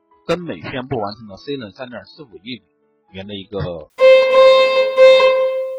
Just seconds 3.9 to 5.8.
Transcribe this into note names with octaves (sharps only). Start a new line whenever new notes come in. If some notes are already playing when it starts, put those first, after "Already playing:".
C5
C5
C5